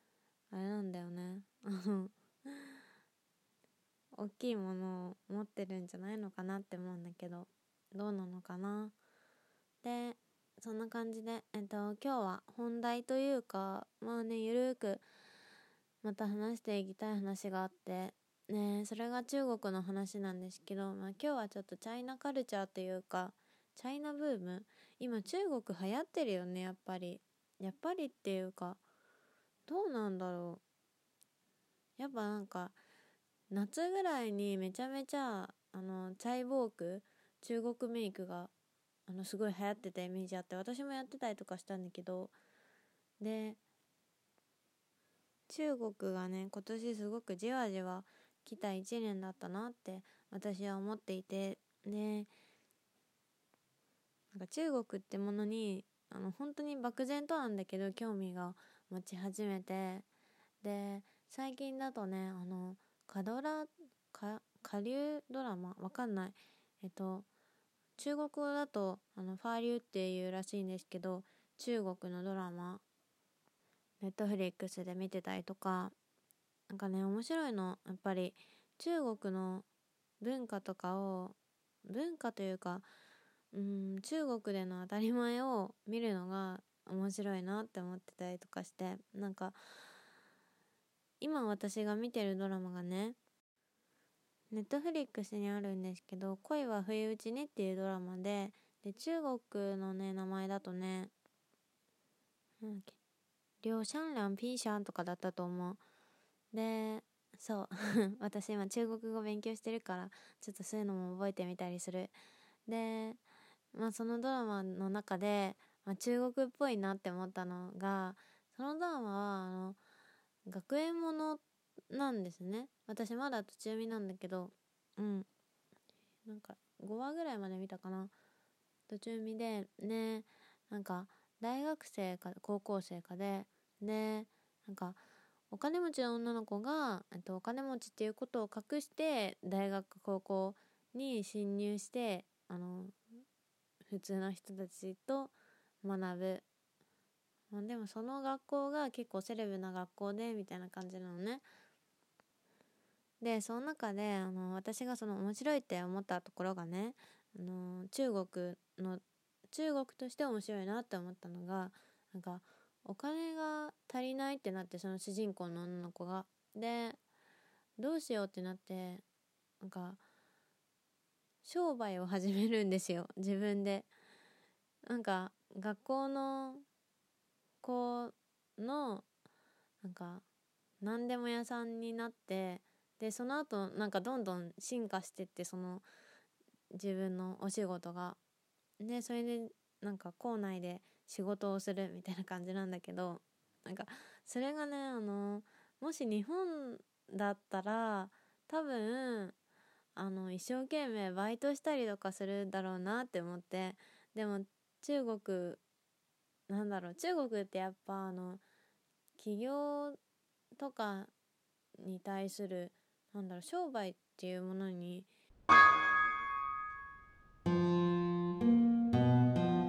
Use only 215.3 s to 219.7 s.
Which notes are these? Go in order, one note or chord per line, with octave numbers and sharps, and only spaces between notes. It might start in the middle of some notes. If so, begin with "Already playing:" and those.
C#6 D#6 G#6 C7
F3
A#3
B2
F3